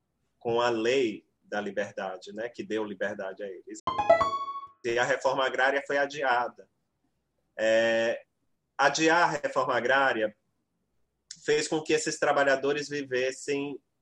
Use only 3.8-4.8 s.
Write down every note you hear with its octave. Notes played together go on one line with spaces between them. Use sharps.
C6
G#5
E5
C#6